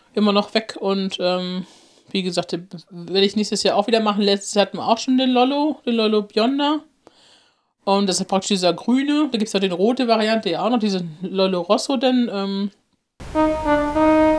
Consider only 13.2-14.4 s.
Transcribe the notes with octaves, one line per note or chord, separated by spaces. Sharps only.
D#4
D4
D#4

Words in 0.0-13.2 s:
Immer noch weg. Und ähm, wie gesagt, werde ich nächstes Jahr auch wieder machen. Letztes Jahr hatten wir auch schon den Lollo, den Lollo Bionda. Und das ist praktisch dieser grüne. Da gibt es auch den rote Variante, ja auch noch, diesen Lollo Rosso denn. Ähm,